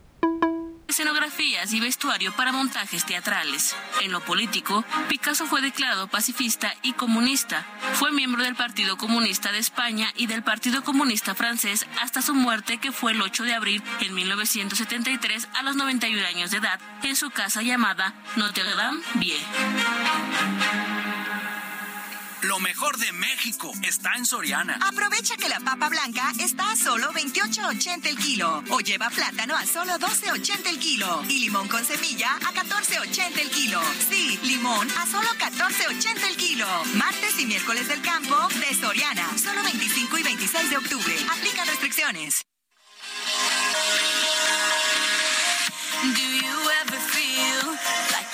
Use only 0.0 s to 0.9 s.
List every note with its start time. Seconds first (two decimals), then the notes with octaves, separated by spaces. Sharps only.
0.23 E4
0.42 E4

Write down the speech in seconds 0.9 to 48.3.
escenografías y vestuario para montajes teatrales. En lo político, Picasso fue declarado pacifista y comunista. Fue miembro del Partido Comunista de España y del Partido Comunista francés hasta su muerte que fue el 8 de abril en 1973 a los 91 años de edad en su casa llamada Notre Dame Vie. Lo mejor de México está en Soriana. Aprovecha que la papa blanca está a solo 28.80 el kilo. O lleva plátano a solo 12.80 el kilo. Y limón con semilla a 14.80 el kilo. Sí, limón a solo 14.80 el kilo. Martes y miércoles del campo de Soriana. Solo 25 y 26 de octubre. Aplica restricciones. Do you ever like